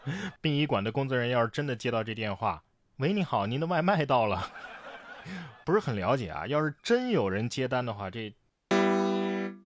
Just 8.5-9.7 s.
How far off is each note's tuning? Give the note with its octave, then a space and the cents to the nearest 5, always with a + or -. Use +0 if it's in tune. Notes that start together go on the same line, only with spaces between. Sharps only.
G3 -5 B3 +0 E4 +25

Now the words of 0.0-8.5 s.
殡仪馆的工作人员要是真的接到这电话，喂，你好，您的外卖到了。不是很了解啊，要是真有人接单的话，这